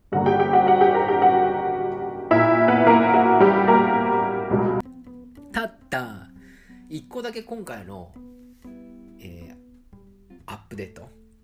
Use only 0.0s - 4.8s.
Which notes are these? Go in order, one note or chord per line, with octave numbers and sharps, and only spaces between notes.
G2 D3 A#3 F#4 F#5
G4 G5
G4 G5
F#4 F#5
F#4 F#5
G4 G5
A#4 A#5
G4 G5
F#4 F#5
A#2 A#3 E4 E5
B3 B4
A#3 A#4
F#4
G3 G4
A#3 A#4
C#2 B2 G3